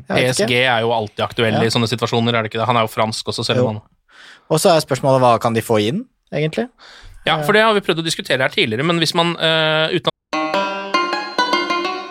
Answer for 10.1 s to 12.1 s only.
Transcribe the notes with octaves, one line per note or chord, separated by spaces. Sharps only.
D#3
G3
F4
G#5
B4
F4
F4
F#4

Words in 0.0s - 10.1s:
PSG er jo alltid aktuell Ja. i sånne situasjoner, er det ikke det? Han er jo fransk også, selv om han Og så er spørsmålet hva kan de få inn, egentlig? Ja, for det har vi prøvd å diskutere her tidligere, men hvis man, uh, uten